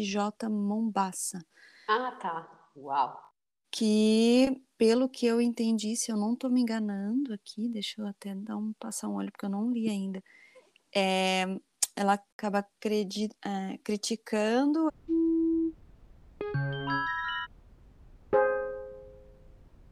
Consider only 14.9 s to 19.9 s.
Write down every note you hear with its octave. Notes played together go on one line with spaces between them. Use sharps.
E4
G#4
C#3 G6
G7
B5 E6 G#6
A#6
F6 F#7
G#4 C5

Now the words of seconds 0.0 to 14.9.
J. Mombassa. Ah, tá. Uau! Que, pelo que eu entendi, se eu não estou me enganando aqui, deixa eu até dar um, passar um olho, porque eu não li ainda, é, ela acaba credi, é, criticando